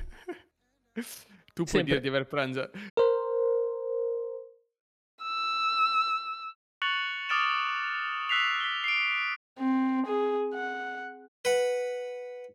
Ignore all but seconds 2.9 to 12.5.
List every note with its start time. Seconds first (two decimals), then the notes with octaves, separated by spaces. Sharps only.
2.97 A#4 C5
5.22 E6
6.82 C#6 F#6 A6 C#7 F7 F#7
7.29 D6 D#6 F6 A6 D7 E7
8.29 E6 F#6 B6 C7 F7
8.60 B6 G7
8.84 C7 D7
9.59 C4
10.07 G#4
10.54 F#5
11.45 B4 F#5